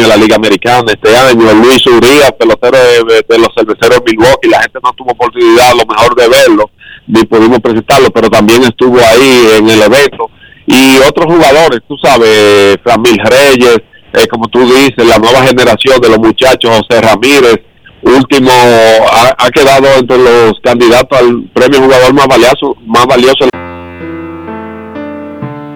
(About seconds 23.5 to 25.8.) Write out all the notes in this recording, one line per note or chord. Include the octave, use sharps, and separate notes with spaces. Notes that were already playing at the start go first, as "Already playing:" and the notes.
F2
E3
A3
D4
D3